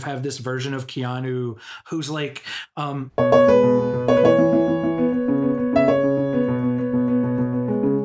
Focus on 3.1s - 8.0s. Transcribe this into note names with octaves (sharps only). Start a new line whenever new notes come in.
B2 C#5
B2 C#5
G#3 B4
B2
B3
B2
B3 C#5
B4
E3 C#5
E3
E3
E3
E3
B3
B3
C#3
B3
B3
C#3 E5
C#3 C#5
C#3
C#3
B3
B2
B3
B3
B2
B3
B2
B2
B3
G#3
C#3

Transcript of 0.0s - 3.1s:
have this version of Keanu who's like, um,